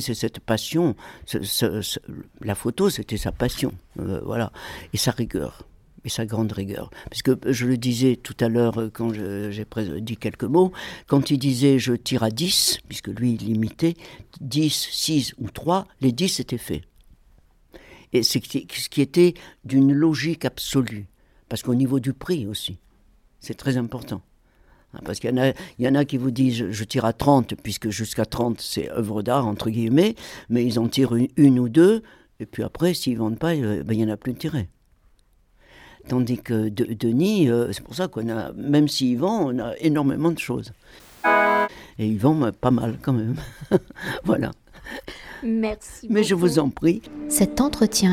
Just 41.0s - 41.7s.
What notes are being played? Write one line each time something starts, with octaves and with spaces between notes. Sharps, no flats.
G#3 B3 E4 F#5 G#5